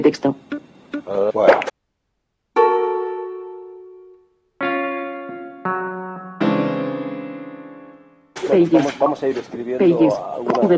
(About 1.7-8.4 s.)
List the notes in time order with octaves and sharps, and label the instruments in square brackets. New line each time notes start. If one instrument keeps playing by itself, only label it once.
[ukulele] F#4 A4 A#4
[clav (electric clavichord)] C#4 F4 F5
F#3
[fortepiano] C#3 E3 G#3 C4 D4 C5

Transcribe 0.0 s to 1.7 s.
texto. eh, bueno,